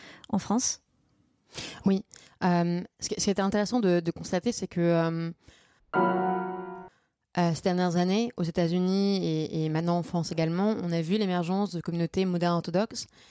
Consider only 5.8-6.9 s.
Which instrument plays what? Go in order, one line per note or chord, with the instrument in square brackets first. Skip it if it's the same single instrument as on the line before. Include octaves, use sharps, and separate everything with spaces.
[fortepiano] F3 F#3 F#5 B5 F6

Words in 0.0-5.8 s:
en France. Euh, ce, qui, ce qui était intéressant de, constater, c'est que